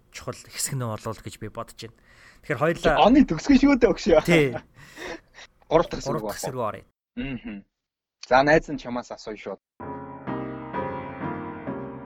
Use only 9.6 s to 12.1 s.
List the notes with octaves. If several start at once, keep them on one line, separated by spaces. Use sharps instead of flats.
F1 F2 C#3
C2 C3 G3 A#3 D#4
G1 F2 C#3 G3 C4
G1 F2 D#3 A#3 F4
C#2 C3 G3 A#3 C#4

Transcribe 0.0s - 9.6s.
чухал хэсэг нь болов гэж би бодож байна. Тэгэхээр хоёулаа оны төгсгөн шүү дээ өгшөө. Тий. Гурав дахь хэсэг. Гурав дахь хэсэг оръё. Аа. За найз нь чамаас асууя шүү.